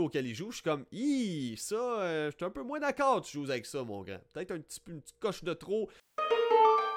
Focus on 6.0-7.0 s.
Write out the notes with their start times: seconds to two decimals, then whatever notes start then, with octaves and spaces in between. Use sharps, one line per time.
6.18 D#5
6.30 A#4
6.50 A4
6.65 D6
6.78 G5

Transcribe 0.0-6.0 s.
auquel il joue, je suis comme, Hi, ça, euh, je suis un peu moins d'accord, tu joues avec ça, mon grand. Peut-être un petit une petite coche de trop.